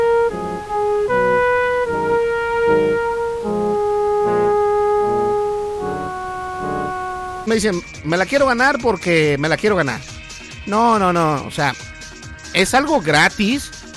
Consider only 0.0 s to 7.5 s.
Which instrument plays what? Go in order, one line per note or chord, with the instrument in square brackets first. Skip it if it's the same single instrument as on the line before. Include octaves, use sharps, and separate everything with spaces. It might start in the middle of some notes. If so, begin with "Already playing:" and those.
Already playing: [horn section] A#4
F#2 F3 G#3 G#4
G#4
B2 F#3 B4
F#2 D#3 G#3 A#4
G#2 D#3 F#3
A#2 F3 G#3 G#4
A#2 F3 G#3
A#2 G#3
F#2 D3 F#3 F#4
F#2 D3 G#3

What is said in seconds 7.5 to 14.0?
me dicen, me la quiero ganar porque me la quiero ganar. No, no, no, o sea, es algo gratis,